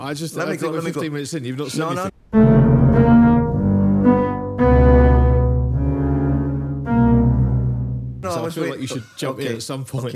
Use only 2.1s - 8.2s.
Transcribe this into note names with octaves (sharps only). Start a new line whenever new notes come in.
F1 D#2 C#3 A3
A#3
G1
G2
B3
C#2 B2 B3
D2 C#3
C2 B2 A#3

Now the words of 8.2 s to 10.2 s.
No, no, so I, I feel wait. like you should jump okay. in at some point.